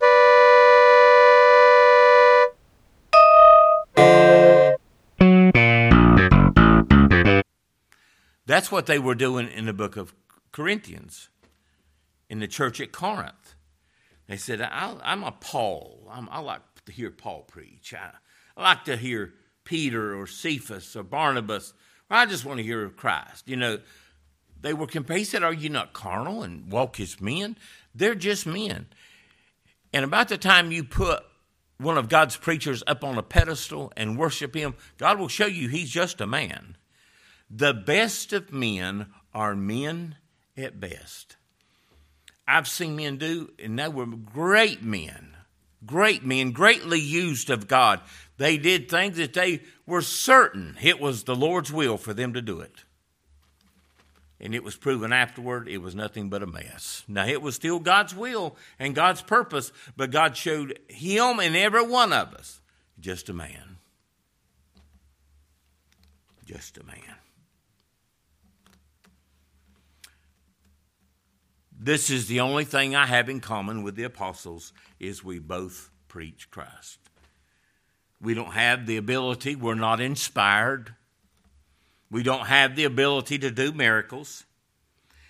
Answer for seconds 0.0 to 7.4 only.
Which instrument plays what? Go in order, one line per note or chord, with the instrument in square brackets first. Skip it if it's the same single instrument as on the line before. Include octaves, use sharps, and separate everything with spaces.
[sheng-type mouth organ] B4 D5
[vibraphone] D#5 E5 D#6
[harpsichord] D3 [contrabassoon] F3 [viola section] C5 [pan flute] D#5
[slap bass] F#3
A#2
A#1
F#2
F#1
A1
C#2
F2
G2